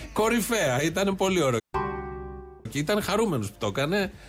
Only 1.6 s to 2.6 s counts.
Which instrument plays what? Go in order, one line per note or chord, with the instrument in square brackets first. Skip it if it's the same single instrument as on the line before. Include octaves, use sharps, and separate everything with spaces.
[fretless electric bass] C2 D3 G3 [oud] F#4 [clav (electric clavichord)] G4 [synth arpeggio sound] A5 B5 C6